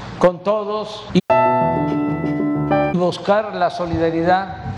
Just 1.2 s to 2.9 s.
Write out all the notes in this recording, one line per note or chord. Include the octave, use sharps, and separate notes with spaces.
B2 E5 A5
B2
E2
D3
D3
E2
D3
D3
D2
D3 D5 G5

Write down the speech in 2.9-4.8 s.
buscar la solidaridad